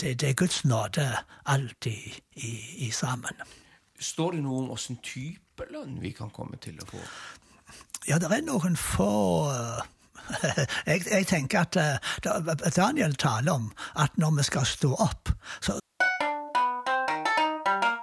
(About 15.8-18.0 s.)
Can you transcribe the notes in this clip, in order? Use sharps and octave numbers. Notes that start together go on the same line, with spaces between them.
F#5
D4
B3
C4
D#3
A4
D#4
G3
A#3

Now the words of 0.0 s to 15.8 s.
det, det er Guds nåde alltid i, i sammen. Står det noe om åssen type lønn vi kan komme til å få? Ja, det er noen få jeg, jeg, tenker at uh, Daniel taler om at når vi skal stå opp, så,